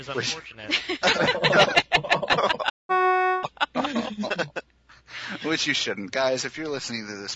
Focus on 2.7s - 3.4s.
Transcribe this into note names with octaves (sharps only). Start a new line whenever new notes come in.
F#4